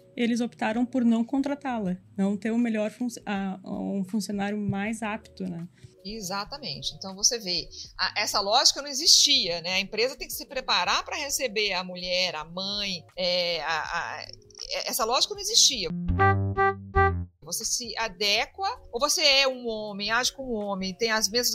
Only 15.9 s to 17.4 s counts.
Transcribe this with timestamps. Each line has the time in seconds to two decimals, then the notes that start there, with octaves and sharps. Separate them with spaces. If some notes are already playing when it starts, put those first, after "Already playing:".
Already playing: F3
16.09 F2
16.19 G2 G4
16.57 G2 G4
16.95 F2 G4